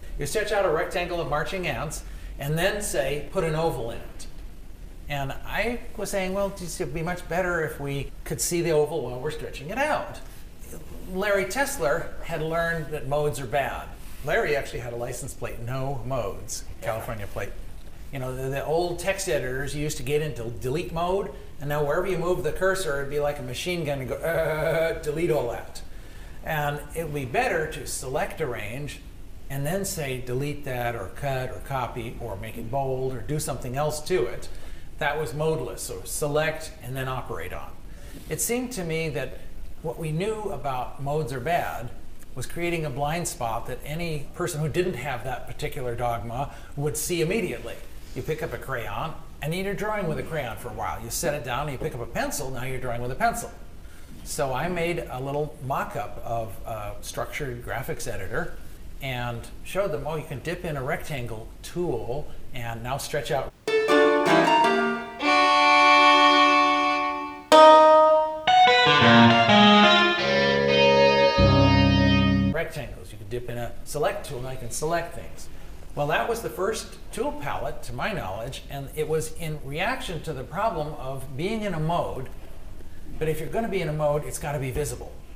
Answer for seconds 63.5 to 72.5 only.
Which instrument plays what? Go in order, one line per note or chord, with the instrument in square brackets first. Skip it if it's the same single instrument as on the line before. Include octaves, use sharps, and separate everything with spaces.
[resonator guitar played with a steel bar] A4
D4 F4 F#4 D5
E3 G3 A#3 C#4 D#4 E4
A3 A#5
A#3 G4
[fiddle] D4 F#4
[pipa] D#4
[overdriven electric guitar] F#5
B4
D3
A#2
F5
G#3
F4
[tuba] C#2 [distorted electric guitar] G3 [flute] C#5
[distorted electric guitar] D#4
[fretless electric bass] C2 G2 [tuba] C#4